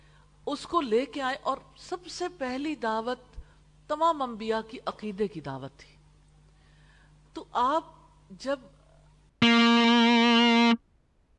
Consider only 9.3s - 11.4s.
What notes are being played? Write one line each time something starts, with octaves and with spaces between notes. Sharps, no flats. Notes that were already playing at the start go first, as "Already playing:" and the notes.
A#3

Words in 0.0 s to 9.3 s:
اس کو لے کے آئیں اور سب سے پہلی دعوت تمام انبیاء کی عقیدے کی دعوت تھی۔ تو آپ جب